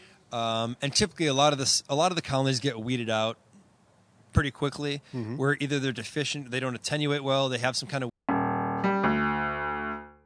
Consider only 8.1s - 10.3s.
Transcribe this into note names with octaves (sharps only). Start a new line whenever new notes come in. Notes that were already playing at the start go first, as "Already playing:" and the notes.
D#1
G3
D2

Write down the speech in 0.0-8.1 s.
Um, and typically, a lot of this, a lot of the colonies get weeded out pretty quickly, where either they're deficient, they don't attenuate well, they have some kind of